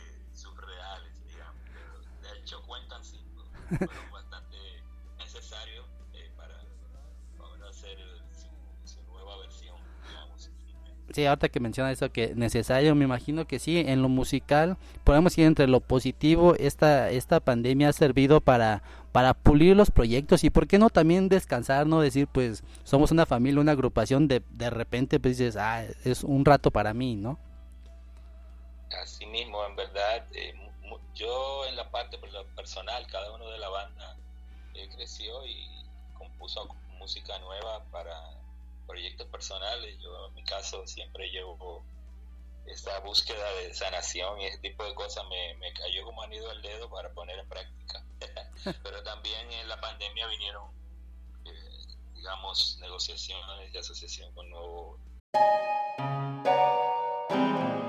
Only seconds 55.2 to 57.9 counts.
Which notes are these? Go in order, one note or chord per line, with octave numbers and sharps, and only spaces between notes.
D#5 G#5
C#3
B4 C#5 D5 F#5 A#5
E3 G3 G#3 C4
A#2 G#3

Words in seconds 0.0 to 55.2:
surreales, digamos. Pero de hecho cuentan sí, fueron bastante necesarios eh, para, para hacer su, su nueva versión, digamos. Sí, ahorita que menciona eso que necesario, me imagino que sí, en lo musical podemos ir entre lo positivo, esta esta pandemia ha servido para para pulir los proyectos y por qué no también descansar, no decir pues somos una familia, una agrupación de de repente pues dices, ah, es un rato para mí, ¿no? Así mismo, en verdad, eh, yo en la parte per- personal, cada uno de la banda eh, creció y compuso música nueva para proyectos personales. Yo en mi caso siempre llevo esta búsqueda de sanación y ese tipo de cosas me, cayó como anillo al dedo para poner en práctica. Pero también en la pandemia vinieron, eh, digamos, negociaciones de asociación con nuevo